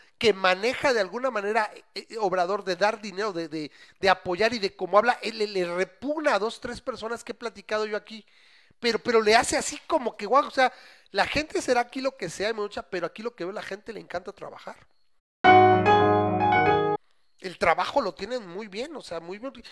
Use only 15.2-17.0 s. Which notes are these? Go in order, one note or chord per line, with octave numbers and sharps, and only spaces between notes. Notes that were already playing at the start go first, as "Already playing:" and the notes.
G#2 F#4 F#5
F#3
G#4 G#5
G#2
F#3
G#5
D#3 F#5
G#4 G#5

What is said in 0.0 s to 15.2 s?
que maneja de alguna manera eh, eh, Obrador de dar dinero, de, de, de, apoyar y de cómo habla, él le, le, repugna a dos, tres personas que he platicado yo aquí, pero, pero le hace así como que, guau, o sea, la gente será aquí lo que sea, mucha, pero aquí lo que ve la gente le encanta trabajar